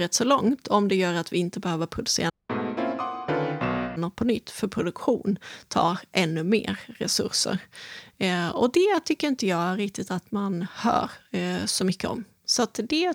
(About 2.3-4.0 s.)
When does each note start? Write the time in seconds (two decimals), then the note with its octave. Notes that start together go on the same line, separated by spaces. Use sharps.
2.49 G#2 B2 A3
2.77 A#3 C4 C#4 E4 F4
2.99 F#5 C6 D6 D#6
3.28 D3 D#3 C#4 F4 A4 B4
3.61 B1 B2 E7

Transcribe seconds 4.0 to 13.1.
något på nytt, för produktion tar ännu mer resurser. Eh, och det tycker inte jag riktigt att man hör eh, så mycket om. Så att det